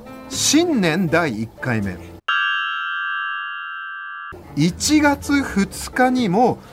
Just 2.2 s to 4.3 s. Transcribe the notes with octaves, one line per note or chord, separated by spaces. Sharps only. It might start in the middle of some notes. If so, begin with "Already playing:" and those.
D6 E6 F6 G6 G#6 F7